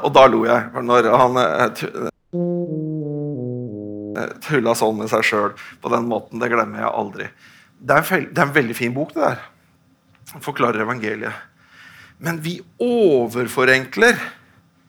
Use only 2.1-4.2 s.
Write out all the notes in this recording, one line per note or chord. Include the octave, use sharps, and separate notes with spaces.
F3
D#3
D3
B2
G#2